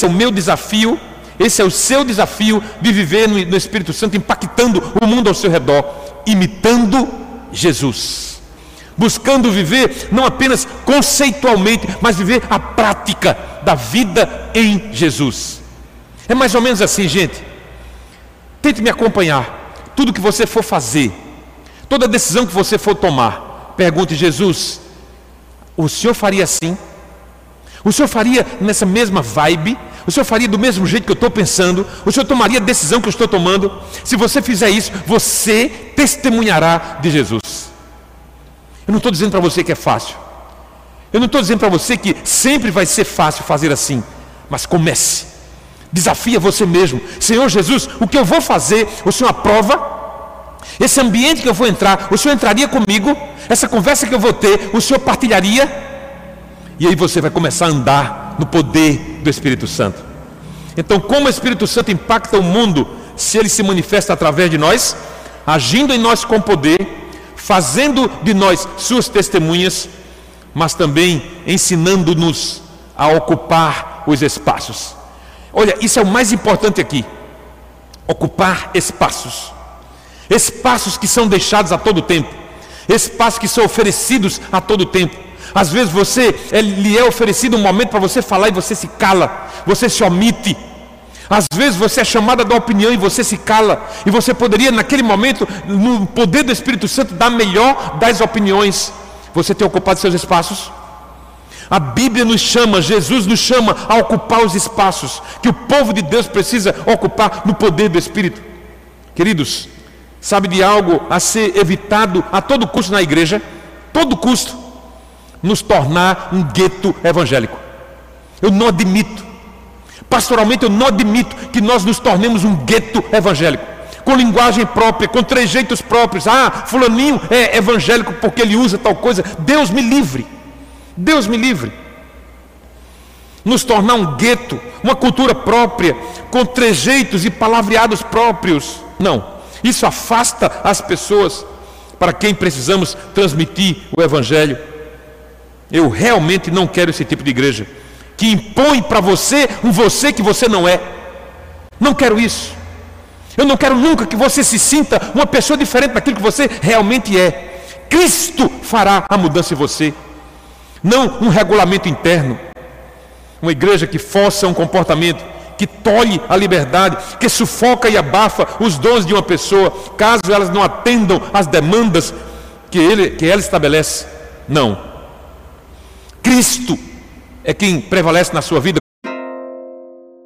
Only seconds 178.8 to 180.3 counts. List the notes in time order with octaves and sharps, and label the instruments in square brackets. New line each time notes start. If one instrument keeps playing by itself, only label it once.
[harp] C4 F4 A#4 D#5 E5 A#5